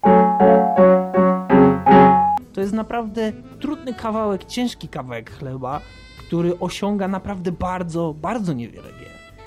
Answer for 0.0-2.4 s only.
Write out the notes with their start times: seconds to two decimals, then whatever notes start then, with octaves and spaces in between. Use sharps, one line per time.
0.04 F#3 A3 C#4 G#5
0.40 F#3 A3 C#4 F#5
0.47 F5
0.54 F#5
0.76 F#3 C#4 F#4 C#5
1.14 F#3 C#4 F#4 C#5
1.50 F2 C#3 F#3
1.86 F2 C#3 F#3 G#5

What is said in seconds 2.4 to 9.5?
To jest naprawdę trudny kawałek, ciężki kawałek chleba, który osiąga naprawdę bardzo, bardzo niewiele gier.